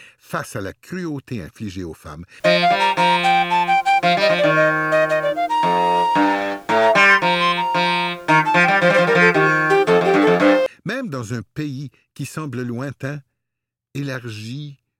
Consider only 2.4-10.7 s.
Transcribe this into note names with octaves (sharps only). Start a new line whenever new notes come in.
F3 D#5
F5
G3
A#5
F3 A#5
G5
A5
G5
G5
F3 F5
G3 D#5
F3
D5
D#3
D#5
D#5
D#5
D5
F5
A#5
F2
G2
A2 A#5
A#5
G3 C6
C6
F3 A#5
C6
A#5
F3
D#3 A#5
A5
F3
G3 G5
F3 C5
G3
F3 C5
G3 A#4
F3
A4
D#3 G4
G4
F2 A4
F2 G4
G2
A4
F2
G2 C5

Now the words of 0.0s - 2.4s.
face à la cruauté infligée aux femmes,